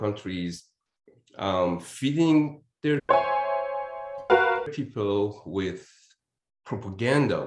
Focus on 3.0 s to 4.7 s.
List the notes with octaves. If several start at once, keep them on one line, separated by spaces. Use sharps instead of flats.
C5 C#5 E5 G#5
F#4 A#4 B4 F5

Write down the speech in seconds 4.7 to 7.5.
people with propaganda,